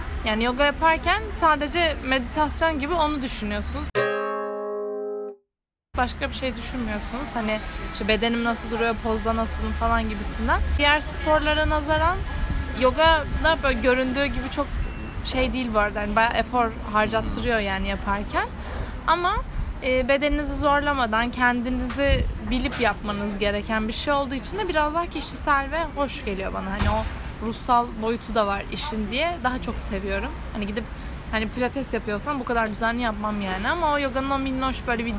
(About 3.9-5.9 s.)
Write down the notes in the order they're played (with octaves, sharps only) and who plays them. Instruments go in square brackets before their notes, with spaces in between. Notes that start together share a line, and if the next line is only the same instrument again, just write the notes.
[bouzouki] G#3 C4 C#5